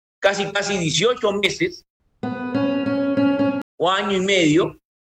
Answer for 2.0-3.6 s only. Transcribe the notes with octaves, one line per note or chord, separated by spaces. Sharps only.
B3
C#4
C#4
C#4
C#4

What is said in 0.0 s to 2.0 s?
casi, casi 18 meses